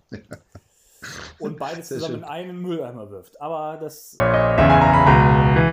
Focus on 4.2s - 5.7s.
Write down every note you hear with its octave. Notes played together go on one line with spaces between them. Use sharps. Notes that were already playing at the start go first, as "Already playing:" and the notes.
Already playing: A#1 A#2 C#5
D#5
F#1 E2 C#3 E5
G#5
A#5
B5
C#2 B2 A#5
E3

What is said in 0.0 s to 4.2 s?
Und beides sehr zusammen schön. in einen Mülleimer wirft. Aber das.